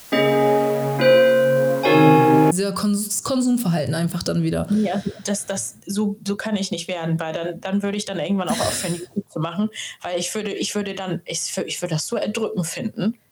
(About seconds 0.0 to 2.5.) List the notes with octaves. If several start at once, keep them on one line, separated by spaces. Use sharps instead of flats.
C#3 A#3 C#4 G#4 D#5
A#3 F4 C5
C#3
C3 D#3 D#4 F#4 A#4 C#5 G#5